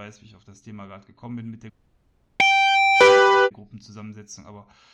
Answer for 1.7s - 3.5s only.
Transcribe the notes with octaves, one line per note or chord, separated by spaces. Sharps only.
G5
G4 B4